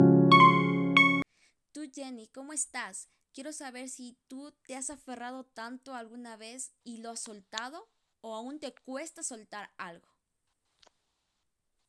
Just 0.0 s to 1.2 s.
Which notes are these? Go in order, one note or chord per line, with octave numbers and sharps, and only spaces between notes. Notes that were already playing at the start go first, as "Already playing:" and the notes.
Already playing: C#3 F3 G#3 C#4 F#4
C#6
C6
C#6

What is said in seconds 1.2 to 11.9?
Tú, Jenny, ¿cómo estás? Quiero saber si tú te has aferrado tanto alguna vez y lo has soltado o aún te cuesta soltar algo.